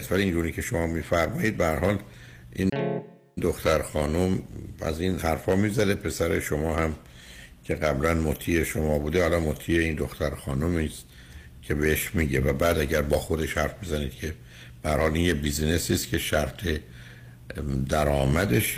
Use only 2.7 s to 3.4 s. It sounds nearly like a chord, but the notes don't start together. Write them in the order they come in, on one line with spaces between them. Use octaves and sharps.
C#3 A3 F3